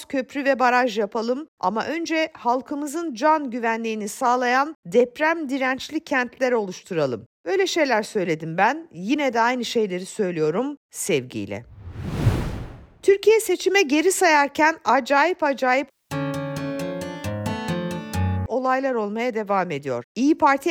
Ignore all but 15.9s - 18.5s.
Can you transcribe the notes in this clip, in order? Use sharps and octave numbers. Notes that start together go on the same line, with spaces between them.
D3 C#4
D3
A3 C#4
F3
D4
G#2
A3 B3
F3
D4
F#2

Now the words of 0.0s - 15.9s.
köprü ve baraj yapalım ama önce halkımızın can güvenliğini sağlayan deprem dirençli kentler oluşturalım. Böyle şeyler söyledim ben. Yine de aynı şeyleri söylüyorum sevgiyle. Türkiye seçime geri sayarken acayip acayip